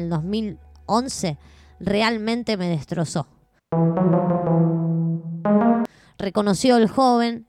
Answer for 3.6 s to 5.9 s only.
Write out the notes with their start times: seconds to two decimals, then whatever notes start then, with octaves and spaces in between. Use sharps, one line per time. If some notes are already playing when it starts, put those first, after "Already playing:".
3.72 E3
3.97 F#3
4.07 E3
4.13 F3
4.30 F3
4.47 E3
5.45 G#3
5.61 A#3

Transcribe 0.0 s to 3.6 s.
el 2011, realmente me destrozó.